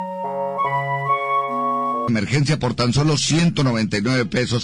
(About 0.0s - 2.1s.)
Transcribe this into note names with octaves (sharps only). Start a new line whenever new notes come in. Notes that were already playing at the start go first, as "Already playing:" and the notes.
Already playing: F#3 A#5
C#3
C#6
C#3 B5
C#3 C#6
B3 C#6
A#2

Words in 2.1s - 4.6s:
emergencia por tan solo 199 pesos.